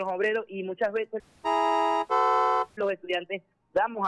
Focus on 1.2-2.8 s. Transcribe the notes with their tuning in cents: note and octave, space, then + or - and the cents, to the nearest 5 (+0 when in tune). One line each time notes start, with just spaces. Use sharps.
E4 +0 G#4 +0 A#5 +0
F#4 +5 A4 +0 C5 -45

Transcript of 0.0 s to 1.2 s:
los obreros y muchas veces